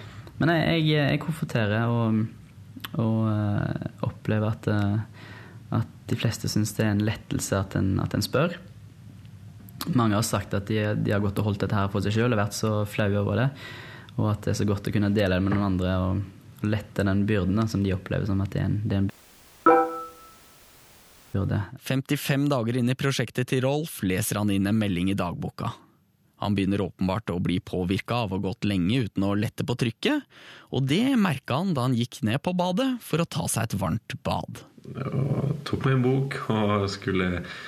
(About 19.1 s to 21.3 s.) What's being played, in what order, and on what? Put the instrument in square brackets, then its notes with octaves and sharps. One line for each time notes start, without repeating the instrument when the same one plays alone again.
[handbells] E4 B4 G5 [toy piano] E6